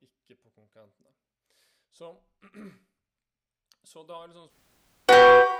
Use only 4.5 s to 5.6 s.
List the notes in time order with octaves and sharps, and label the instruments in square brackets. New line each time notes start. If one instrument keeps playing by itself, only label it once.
[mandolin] F#4 G4 [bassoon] B4